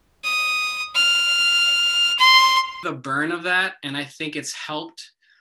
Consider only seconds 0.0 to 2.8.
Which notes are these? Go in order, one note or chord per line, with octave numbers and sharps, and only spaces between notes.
D#6
F6
C6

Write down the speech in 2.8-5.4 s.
the burn of that, and I think it's helped